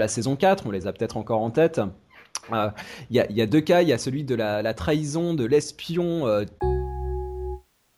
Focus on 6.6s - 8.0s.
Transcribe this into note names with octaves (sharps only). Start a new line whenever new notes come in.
C2 F#4 G#5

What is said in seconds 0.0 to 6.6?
la saison 4, on les a peut-être encore en tête, Euh, il y, a, deux cas, il y a celui de la, trahison de l'espion euh,